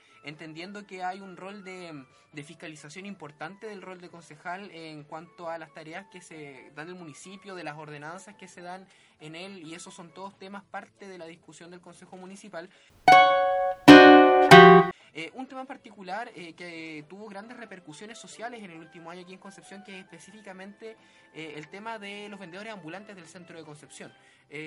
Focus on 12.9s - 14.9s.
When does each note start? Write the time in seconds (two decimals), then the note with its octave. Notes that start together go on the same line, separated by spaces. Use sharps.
13.08 C#5 F#5
13.88 D4 F#4 C5 D#5
14.51 F3 F#4 G4